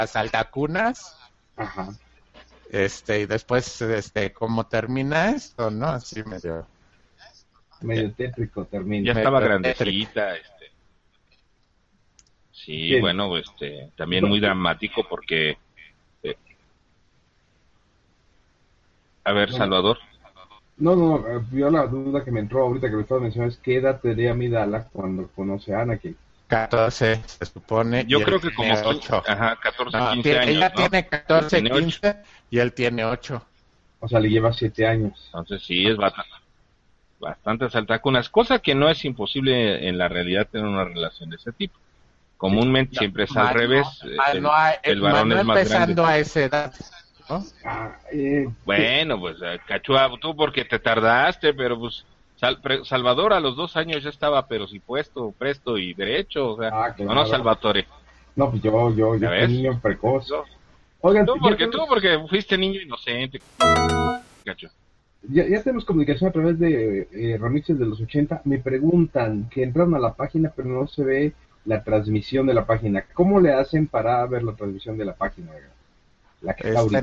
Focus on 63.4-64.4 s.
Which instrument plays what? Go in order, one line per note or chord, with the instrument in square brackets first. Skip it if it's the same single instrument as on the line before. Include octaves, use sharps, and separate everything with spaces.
[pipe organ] E2 D#3 A#3 E4 G#4 [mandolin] E5
[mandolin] F#5
F#5